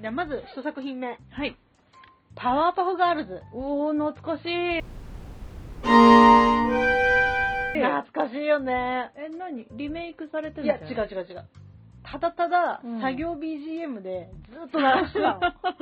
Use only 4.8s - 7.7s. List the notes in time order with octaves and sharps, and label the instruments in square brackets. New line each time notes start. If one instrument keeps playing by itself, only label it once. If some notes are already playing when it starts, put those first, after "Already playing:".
[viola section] A#3 D4 G#4 A#5 C6
B4 G5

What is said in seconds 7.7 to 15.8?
懐かしいよね。え、何？リメイクされてるいや、違う違う違う。ただただ、うん作業 BGM でずっと流してたの。